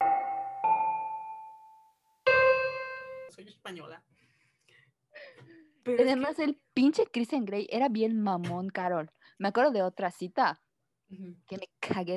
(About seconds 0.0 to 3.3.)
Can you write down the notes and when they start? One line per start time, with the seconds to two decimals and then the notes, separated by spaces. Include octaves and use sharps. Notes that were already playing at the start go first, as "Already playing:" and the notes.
0.01 G5
0.64 A5
2.27 C5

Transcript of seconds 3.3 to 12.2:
soy española. Pero Además, el pinche Christian Grey era bien mamón, Carol. Me acuerdo de otra cita que me cagué